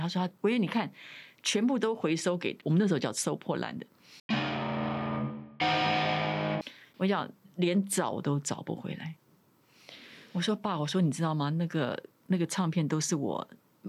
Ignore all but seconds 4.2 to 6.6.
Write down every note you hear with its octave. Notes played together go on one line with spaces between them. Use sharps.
C#3 A3
D#3 D#4 C5 F#5